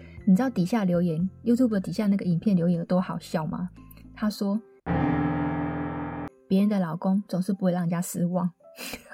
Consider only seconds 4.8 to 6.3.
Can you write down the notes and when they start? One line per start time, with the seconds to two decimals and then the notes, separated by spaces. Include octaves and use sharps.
4.87 E1 E2 D3 C4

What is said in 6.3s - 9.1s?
别人的老公总是不会让人家失望，